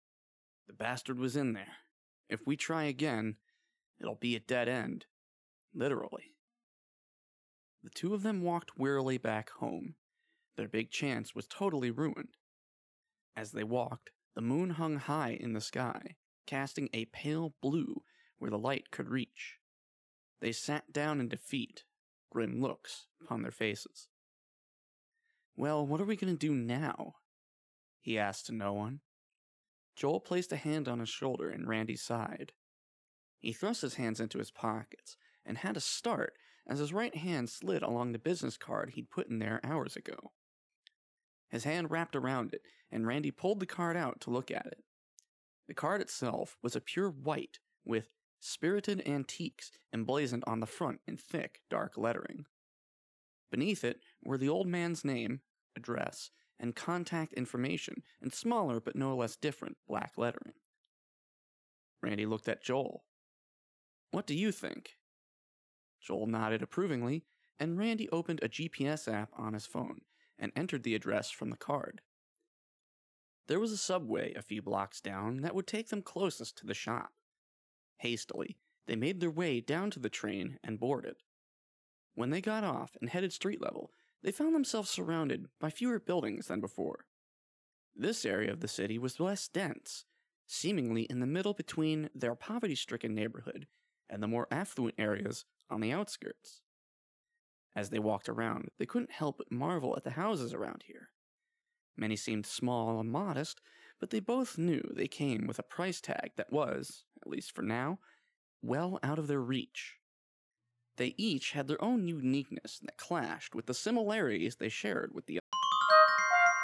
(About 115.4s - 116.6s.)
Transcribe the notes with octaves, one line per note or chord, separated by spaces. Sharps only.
C6
C#6
D#6
F6
D#5 G6
A#6
C7
F5
C7